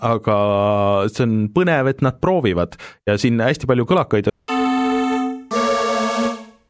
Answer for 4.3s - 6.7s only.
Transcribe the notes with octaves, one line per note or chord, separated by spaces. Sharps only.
C4 A4 F#5 D#6
A3 A#3 C#5 D6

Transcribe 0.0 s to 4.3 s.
aga see on põnev, et nad proovivad. ja siin hästi palju kõlakaid